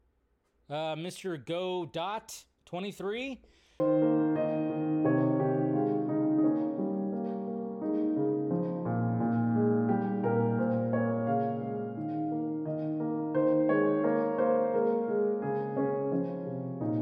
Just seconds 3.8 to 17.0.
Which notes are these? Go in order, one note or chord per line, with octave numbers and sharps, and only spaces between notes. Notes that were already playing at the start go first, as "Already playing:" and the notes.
Already playing: D#3 C5
A#3
D#3 D#5
D#3
C3 C#5
D#3 G4
G#3 F4
C#3 D#4
D#4
A#3 C#4
G3
A#3
A#3
G#3 D#4
C#3
F3
A#2
A#2
G#3
G3 G4
A#2 A#4
A#2 C5
A#3 C#5
C#3 F5
G#3
D#3
A#3
D#3 D#5
A#3
D#3 C5
G#3 C#5
A#3 C#5
A#3 C5
G#3 A#4
G#3
C#3 G#4
C#3 C#4
F3 C#4
C3
A#2 D#4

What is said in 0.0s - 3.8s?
Uh, Mr. Go Dot 23.